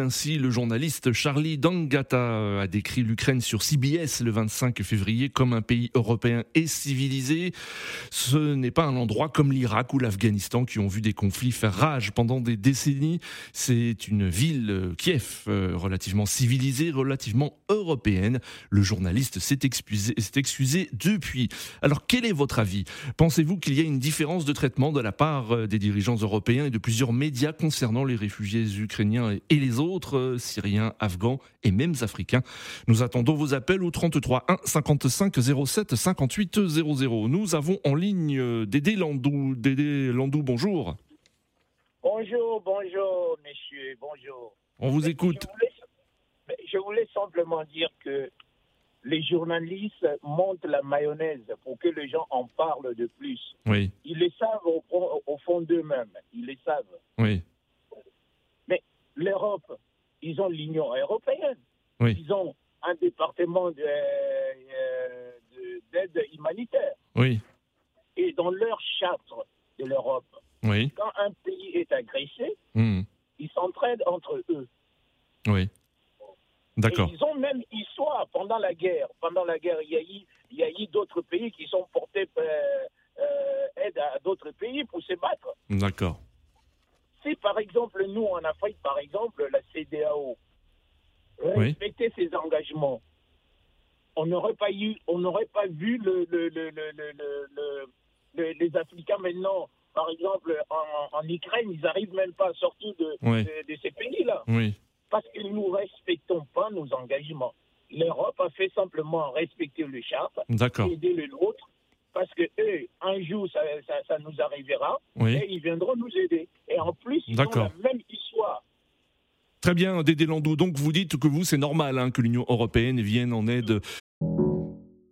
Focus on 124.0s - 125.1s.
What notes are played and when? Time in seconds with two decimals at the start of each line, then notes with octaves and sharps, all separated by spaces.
124.21 E1
124.38 D2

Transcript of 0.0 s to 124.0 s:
Ainsi, le journaliste Charlie Dangata a décrit l'Ukraine sur CBS le 25 février comme un pays européen et civilisé. Ce n'est pas un endroit comme l'Irak ou l'Afghanistan qui ont vu des conflits faire rage pendant des décennies. C'est une ville, euh, Kiev, euh, relativement civilisée, relativement européenne. Le journaliste s'est excusé s'est excusé depuis. Alors quel est votre avis? Pensez-vous qu'il y a une différence de traitement de la part euh, des dirigeants européens et de plusieurs médias concernant les réfugiés ukrainiens et les autres, euh, syriens, afghans et même africains? Nous attendons vos appels au 33 1 55 07 58 00. Nous avons en ligne euh, Dédé Landou. Dédé Landou, bonjour. Bonjour, bonjour, messieurs, bonjour. On vous écoute. je voulais simplement dire que les journalistes montent la mayonnaise pour que les gens en parlent de plus. Oui. Ils le savent au, fond d'eux-mêmes. Ils le savent. Oui. l'Europe, ils ont l'Union européenne. Oui. Ils ont un département de, euh, de- d'aide humanitaire. Oui, Et dans leur charte de l'Europe, oui, quand un pays est agressé, Hmm. ils s'entraident entre eux. oui. D'accord. Ils ont même histoire pendant la guerre. Pendant la guerre, il y a eu, il y a eu d'autres pays qui sont portés euh, euh, aide à d'autres pays pour se battre. D'accord. Si par exemple, nous en Afrique, par exemple, la CDAO respectait ses engagements, on n'aurait pas eu, on n'aurait pas vu le, le- le- le- le- le- le- le- les Africains maintenant, par exemple, en, en Ukraine, ils n'arrivent même pas à sortir de, Oui. de- de ces pays-là Oui, parce que nous ne respectons pas nos engagements. L'Europe a fait simplement respecter le charte, aider les nôtres, parce que eux, un jour, ça, ça- ça nous arrivera, Oui. et ils viendront nous aider. Et en plus, ils ont la même histoire. Très bien, Dédé Landou. Donc vous dites que vous, c'est normal hein, que l'Union européenne vienne en aide